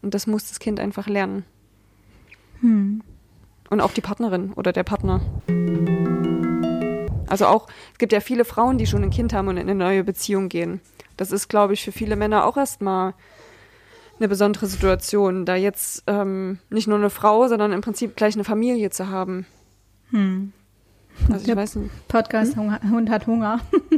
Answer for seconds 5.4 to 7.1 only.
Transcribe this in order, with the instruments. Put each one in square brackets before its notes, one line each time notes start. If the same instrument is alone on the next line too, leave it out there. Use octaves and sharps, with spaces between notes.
[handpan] F3 [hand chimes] G#4
[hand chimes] E4
[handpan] E3
[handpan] F3 [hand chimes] G4
[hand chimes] B3
E4
B3
E5
G#4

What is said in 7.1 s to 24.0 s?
Also auch, es gibt ja viele Frauen, die schon ein Kind haben und in eine neue Beziehung gehen. Das ist, glaube ich, für viele Männer auch erstmal eine besondere Situation, da jetzt ähm, nicht nur eine Frau, sondern im Prinzip gleich eine Familie zu haben. Hm. Also ich weiß nicht. Podcast hm? Hund hat Hunger.